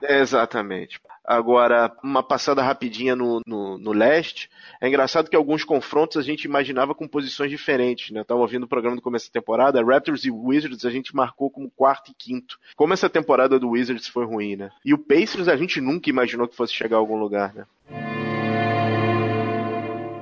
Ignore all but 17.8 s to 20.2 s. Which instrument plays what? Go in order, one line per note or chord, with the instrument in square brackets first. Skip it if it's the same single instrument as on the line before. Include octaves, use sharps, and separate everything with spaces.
[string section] A2 D3 B3 F4